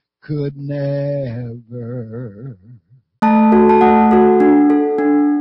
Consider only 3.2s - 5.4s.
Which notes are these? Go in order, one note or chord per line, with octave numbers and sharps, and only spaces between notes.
A3 A5
F#4 A4
A5
A3 F#5
F#4 A4
D4
A4
D4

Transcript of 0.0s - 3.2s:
could never,